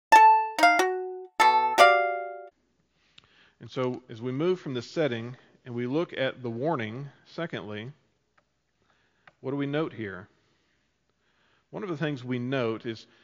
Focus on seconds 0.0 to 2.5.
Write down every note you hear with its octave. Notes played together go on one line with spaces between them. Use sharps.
A4 A5
D#4 F5
F#4
B2 A4
F#4 G4 D5 F5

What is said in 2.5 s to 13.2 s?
And so, as we move from the setting and we look at the warning, secondly, what do we note here? One of the things we note is